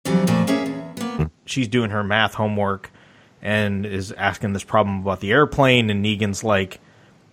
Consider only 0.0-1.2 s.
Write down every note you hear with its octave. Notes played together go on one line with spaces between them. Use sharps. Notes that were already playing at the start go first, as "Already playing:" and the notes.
F2 D3 E3 F#3 G3
F2 A#2 F3 A3 D5 A5
A#3 C#4 G#4 C#5 E5
E2
A#3 B3